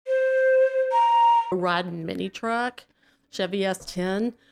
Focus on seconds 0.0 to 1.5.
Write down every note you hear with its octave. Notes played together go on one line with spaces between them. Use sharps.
C5
A#5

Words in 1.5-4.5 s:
riding mini truck, Chevy S10,